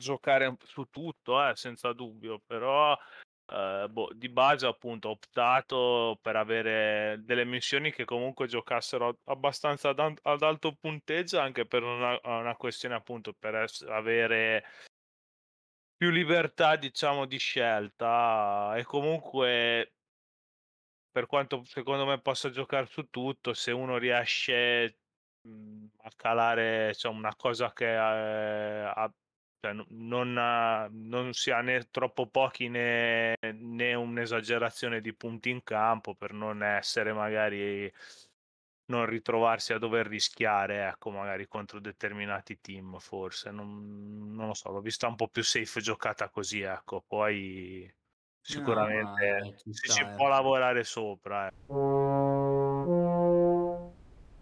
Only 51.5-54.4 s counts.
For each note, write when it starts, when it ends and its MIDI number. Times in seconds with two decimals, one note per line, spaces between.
51.71 52.83 49
52.85 53.83 53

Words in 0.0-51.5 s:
giocare su tutto, eh, senza dubbio, però Uh, boh, di base appunto ho optato per avere delle missioni che comunque giocassero abbastanza ad, ad alto punteggio anche per una, una questione appunto per es- avere più libertà diciamo di scelta e comunque per quanto secondo me possa giocare su tutto se uno riesce a calare cioè, una cosa che eh, ha cioè, non, non, si ha né troppo pochi né, né, un'esagerazione di punti in campo per non essere magari non ritrovarsi a dover rischiare ecco magari contro determinati team forse. Non, non lo so l'ho vista un po' più safe giocata così ecco. Poi sicuramente no, ci si, ci può lavorare sopra